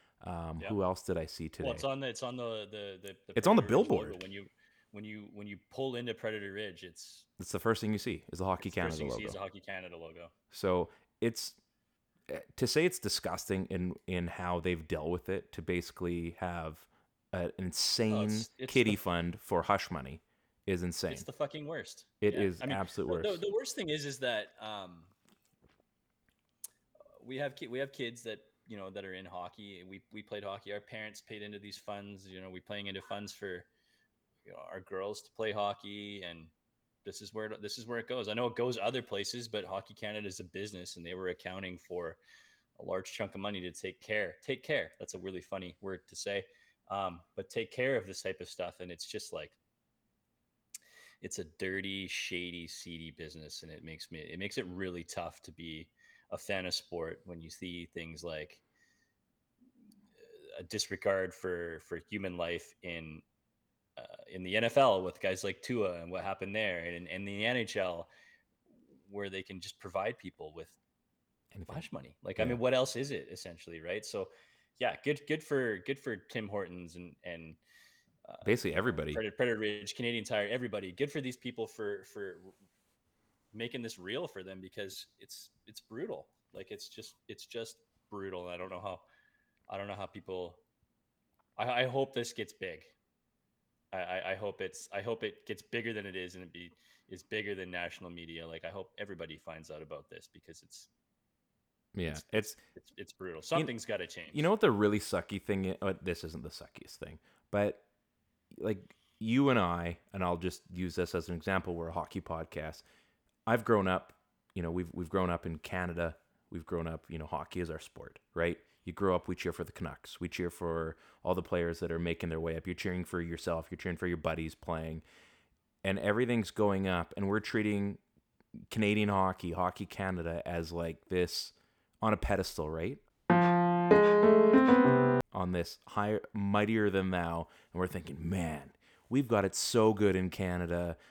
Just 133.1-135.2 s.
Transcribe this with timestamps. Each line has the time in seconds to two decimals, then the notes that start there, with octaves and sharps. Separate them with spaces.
133.30 F3
133.91 G#3
134.23 A3
134.53 C4
134.68 B3
134.84 C3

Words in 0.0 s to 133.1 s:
Um, Who else did I see today? Well, it's on the it's on the the, the, the It's on the Predator Ridge logo. billboard. when you when you when you pull into Predator Ridge. It's it's the first thing you see is the Hockey it's the Canada first thing you see logo. is a Hockey Canada logo. So it's eh, to say it's disgusting in in how they've dealt with it to basically have an insane Oh, it's- it's kitty the- fund for hush money is insane. It's the fucking worst. It It is is absolute The, worst. the worst thing is, is that um, we have ki- we have kids that you know that are in hockey. We we played hockey. Our parents paid into these funds. You know, we playing into funds for you know, our girls to play hockey, and this is where it- this is where it goes. I know it goes other places, but Hockey Canada is a business, and they were accounting for a large chunk of money to take care. Take care. That's a really funny word to say, um, but take care of this type of stuff, and it's just like it's a dirty, shady, seedy business, and it makes me it makes it really tough to be a fan of sport when you see things like uh, a disregard for for human life in uh, in the NFL with guys like Tua and what happened there, and in the NHL where they can just provide people with flash money. Like, I mean, what else is it essentially, right? So, yeah, good, good for good for Tim Hortons and and Basically everybody. Predator, Predator Ridge, Canadian Tire, everybody. Good for these people for for making this real for them because it's it's brutal. Like it's just it's just brutal. I don't know how I don't know how people. I, I hope this gets big. I, I, I hope it's I hope it gets bigger than it is and it be is bigger than national media. Like I hope everybody finds out about this because it's Yeah, it's it's it's brutal. Something's got to change. you know what the really sucky thing is? Oh, uh, this isn't the suckiest thing, but like you and I, and I'll just use this as an example. We're a hockey podcast. I've grown up, you know, we've we've grown up in Canada. We've grown up, you know, hockey is our sport, right? You grow up, we cheer for the Canucks. We cheer for all the players that are making their way up. You're cheering for yourself. You're cheering for your buddies playing, and everything's going up. And we're treating Canadian hockey, Hockey Canada, as like this on a pedestal, right?